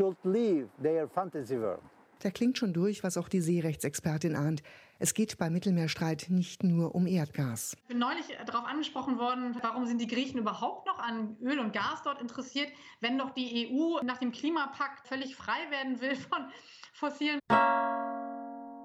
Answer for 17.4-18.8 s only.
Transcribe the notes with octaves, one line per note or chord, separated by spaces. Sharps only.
A#3 C#4 E5